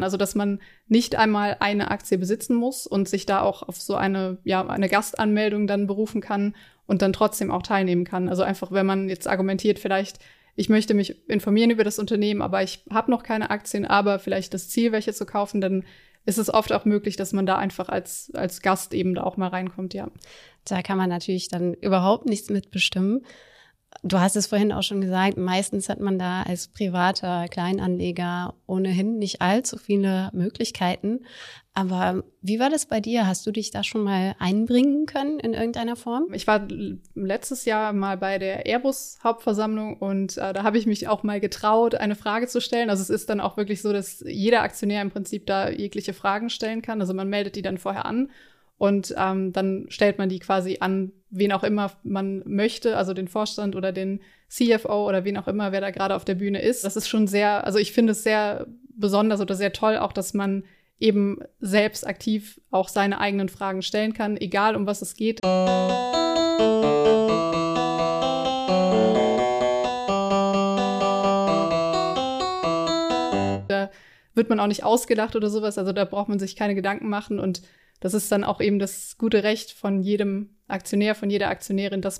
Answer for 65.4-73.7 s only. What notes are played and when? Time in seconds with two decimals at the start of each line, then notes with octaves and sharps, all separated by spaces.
65.43 F#3
65.67 B3
65.89 B3
66.13 E4
66.36 E4
66.59 A3
66.83 D3
67.05 A3
67.28 E3
67.53 E3
67.76 B3
67.99 E3
68.22 C4
68.45 C4
68.68 F#3
68.92 A2
69.15 B2
69.38 B2
69.61 B2
69.84 B3
70.08 G3
70.31 G3
70.54 G3
70.77 B3
71.01 G3
71.24 G3
71.47 E3
71.71 E3
71.93 F#4
72.16 C4
72.40 F#4
72.63 E3
72.87 E4
73.10 B3
73.32 G2